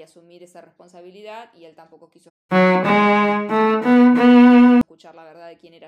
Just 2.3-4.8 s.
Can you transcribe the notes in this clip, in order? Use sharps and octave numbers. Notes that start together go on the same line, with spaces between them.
F#3
G#3
A3
B3
B3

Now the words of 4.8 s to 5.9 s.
escuchar la verdad de quién era